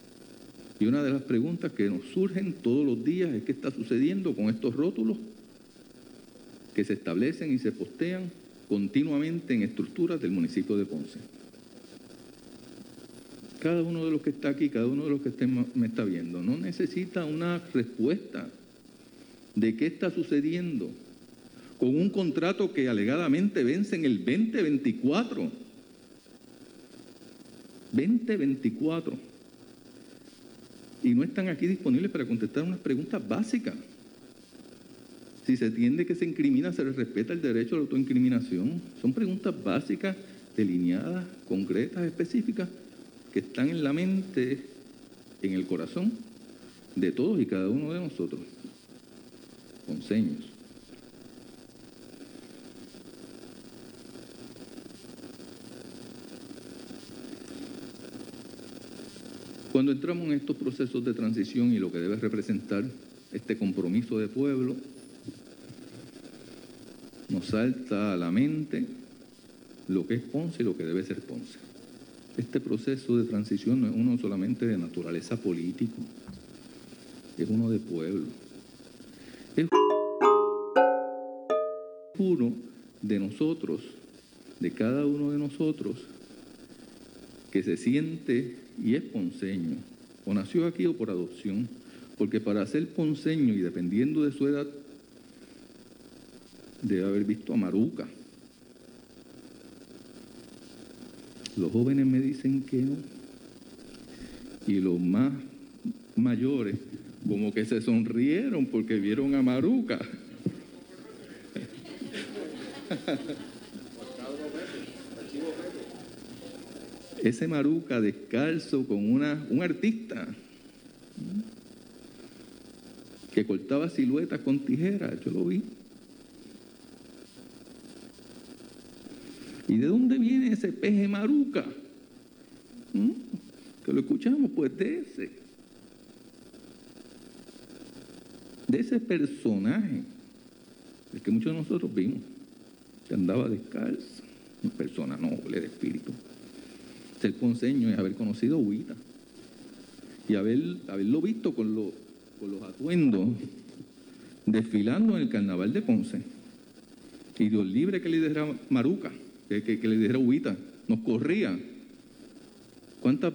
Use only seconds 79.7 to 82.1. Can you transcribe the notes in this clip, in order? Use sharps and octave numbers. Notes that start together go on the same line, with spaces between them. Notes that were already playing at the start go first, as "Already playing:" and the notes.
D#4 F#4 G#4 B5 C#6
D#5
D4 G4 G#4 A#5 C6 D#6
C#4 A#4 C5 C#5 F#5 A5
A4 D#5